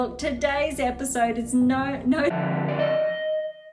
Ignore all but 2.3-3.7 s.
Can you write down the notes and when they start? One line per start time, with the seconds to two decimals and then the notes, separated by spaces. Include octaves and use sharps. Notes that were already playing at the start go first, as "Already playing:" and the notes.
Already playing: F2 D3 F3 E5
2.68 D5
2.79 D#5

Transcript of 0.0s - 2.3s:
look, today's episode is no no